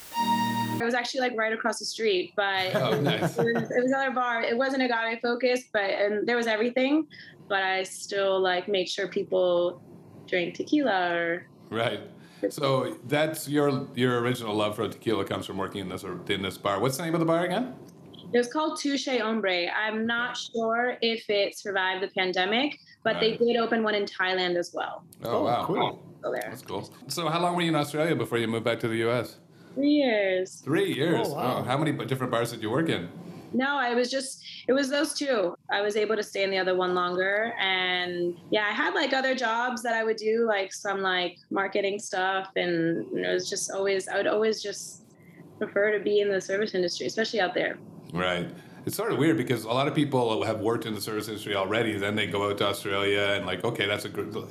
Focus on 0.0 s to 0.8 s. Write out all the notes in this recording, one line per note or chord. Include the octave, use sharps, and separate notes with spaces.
A#2 G3 A#3 D#4 A#5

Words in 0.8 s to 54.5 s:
It was actually like right across the street, but oh, nice. it, was, it was another bar. It wasn't agave focused, but and there was everything. But I still like made sure people drink tequila or right. So that's your your original love for tequila comes from working in this in this bar. What's the name of the bar again? It was called Touché Hombre. I'm not sure if it survived the pandemic, but right. they did open one in Thailand as well. Oh, wow, cool there. That's cool. So, how long were you in Australia before you moved back to the U.S.? Three years. Three years. Oh, wow. oh, how many different bars did you work in? No, I was just it was those two. I was able to stay in the other one longer and yeah, I had like other jobs that I would do like some like marketing stuff and it was just always I would always just prefer to be in the service industry, especially out there. Right. It's sort of weird because a lot of people have worked in the service industry already. Then they go out to Australia and like, okay, that's a good.